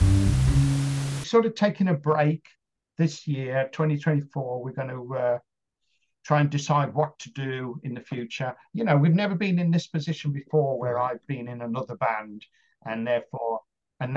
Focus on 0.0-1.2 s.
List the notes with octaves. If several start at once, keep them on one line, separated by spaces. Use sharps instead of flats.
G2
C2
C#3